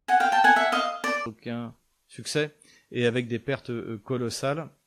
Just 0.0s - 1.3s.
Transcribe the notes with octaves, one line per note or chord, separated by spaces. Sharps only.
F#5 G#5
F5 G5
G5 A5
F#5 G#5
E5 F#5
D#5 F5
D5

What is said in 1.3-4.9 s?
aucun succès et avec des pertes euh, colossales.